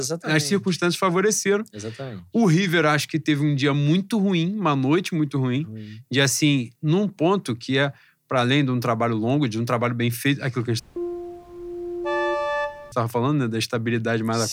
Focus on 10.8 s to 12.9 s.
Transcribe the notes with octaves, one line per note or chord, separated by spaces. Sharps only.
F4
D5 A5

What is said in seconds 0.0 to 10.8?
exatamente. As circunstâncias favoreceram. Exatamente. O River acho que teve um dia muito ruim, uma noite muito ruim, Ruim. de assim, num ponto que é para além de um trabalho longo, de um trabalho bem feito, aquilo que a gente